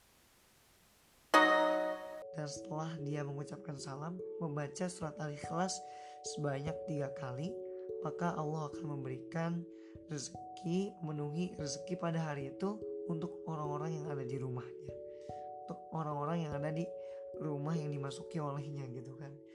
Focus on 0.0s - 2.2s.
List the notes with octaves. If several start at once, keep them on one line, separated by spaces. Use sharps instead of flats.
F#3 D#4 D#5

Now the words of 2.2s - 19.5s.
dan setelah dia mengucapkan salam membaca surat al-ikhlas sebanyak tiga kali maka Allah akan memberikan rezeki memenuhi rezeki pada hari itu untuk orang-orang yang ada di rumahnya. Untuk orang-orang yang ada di rumah yang dimasuki olehnya gitu kan.